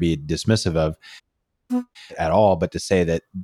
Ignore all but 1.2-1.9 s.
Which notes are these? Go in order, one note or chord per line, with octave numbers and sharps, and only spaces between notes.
B3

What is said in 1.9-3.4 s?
at all, but to say that